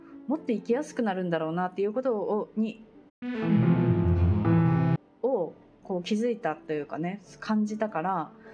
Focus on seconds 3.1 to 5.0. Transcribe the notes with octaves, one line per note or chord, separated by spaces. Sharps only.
B3
A3
E3
G#3
B2
C3 F3
B2
G#2
F2
F2
G#2
A2 E3
C3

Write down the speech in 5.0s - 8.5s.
をこう気づいたというかね感じたから、